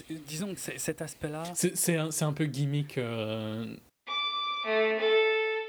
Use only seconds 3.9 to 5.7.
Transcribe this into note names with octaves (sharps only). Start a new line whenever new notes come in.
D6
A3
A4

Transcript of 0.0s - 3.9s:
disons que cet aspect-là. C'est un, un, peu gimmick. Euh...